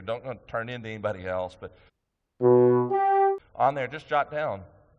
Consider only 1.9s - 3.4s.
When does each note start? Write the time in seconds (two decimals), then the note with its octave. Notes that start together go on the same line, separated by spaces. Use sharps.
2.41 B2
2.90 G4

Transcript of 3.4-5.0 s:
on there, just jot down